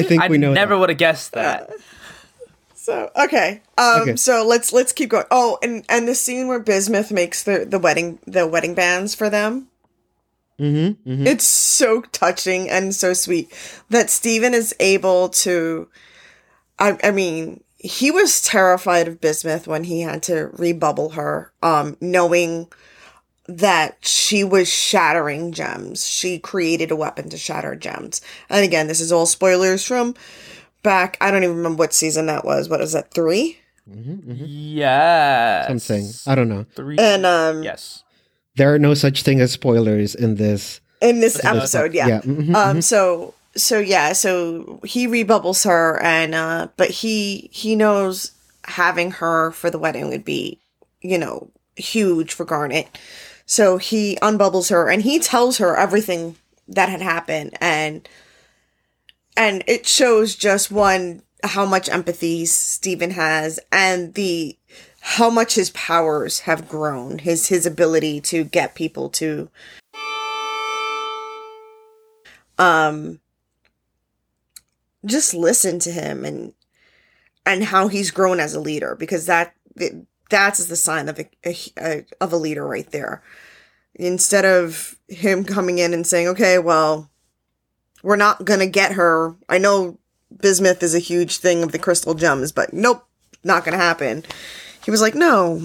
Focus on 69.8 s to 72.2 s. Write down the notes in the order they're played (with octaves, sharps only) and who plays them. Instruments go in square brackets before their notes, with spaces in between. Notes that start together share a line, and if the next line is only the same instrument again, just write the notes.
[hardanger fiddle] A4 D6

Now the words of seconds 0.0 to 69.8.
think we know never would have guessed that. So okay, um, Okay. so let's let's keep going. Oh, and and the scene where Bismuth makes the the wedding the wedding bands for them. Mm-hmm. mm-hmm. It's so touching and so sweet that Steven is able to. I, I mean, he was terrified of Bismuth when he had to rebubble her, um, knowing that she was shattering gems. She created a weapon to shatter gems. And again, this is all spoilers from back. I don't even remember what season that was. What is that? Three. Yes. Something. I don't know. Three. And um, yes. There are no such thing as spoilers in this. in this episode, yeah. Yeah. mhm, um so so yeah so he rebubbles her and uh but he he knows having her for the wedding would be you know huge for garnet. So he unbubbles her and he tells her everything that had happened and and it shows just one how much empathy Steven has and the how much his powers have grown his his ability to get people to